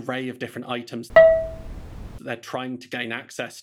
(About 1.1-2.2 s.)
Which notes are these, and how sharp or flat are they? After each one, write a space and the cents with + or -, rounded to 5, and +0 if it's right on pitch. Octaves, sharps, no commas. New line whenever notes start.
E5 -25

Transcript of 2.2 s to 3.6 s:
that they're trying to gain access